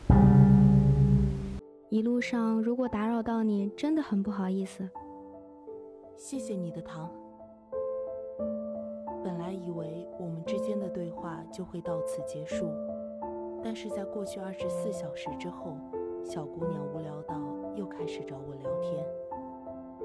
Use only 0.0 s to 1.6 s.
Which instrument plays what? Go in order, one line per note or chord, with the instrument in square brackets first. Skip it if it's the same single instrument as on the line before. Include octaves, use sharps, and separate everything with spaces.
[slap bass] C2 C#3 G3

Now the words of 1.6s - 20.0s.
一路上如果打扰到你，真的很不好意思。谢谢你的糖。本来以为我们之间的对话就会到此结束，但是在过去二十四小时之后，小姑娘无聊到又开始找我聊天。